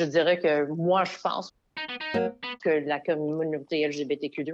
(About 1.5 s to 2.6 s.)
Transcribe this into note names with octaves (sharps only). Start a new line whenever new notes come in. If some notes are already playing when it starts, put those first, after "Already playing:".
D#4
B3
D#4
F#3 A#3
B3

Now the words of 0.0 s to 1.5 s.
dirais que moi, je pense